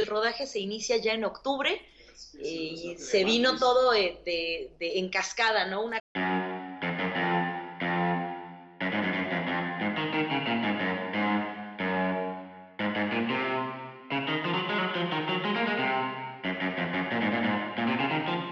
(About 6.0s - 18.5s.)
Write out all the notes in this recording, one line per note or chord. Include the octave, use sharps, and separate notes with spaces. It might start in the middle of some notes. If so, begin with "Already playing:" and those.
F#2
F2
F#2
F2
F2
F#2
G#2
F#2
F#2
F2
F2
G#2
D#3
D#3
C#3
A#2
G#2
F#2
G#2
F#2
G#2
G#2
A#2
C3
C#3
D#3
F3
F#3
G#3
F#3
F3
D#3
F#3
G#3
A#3
G#3
C3
F#2
F#2
F2
F#2
A#2
G#2
A#2
G#2
A#2
C3
C#3
D#3
F3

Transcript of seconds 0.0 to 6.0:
el rodaje se inicia ya en octubre y se vino todo de, en cascada, ¿no? Una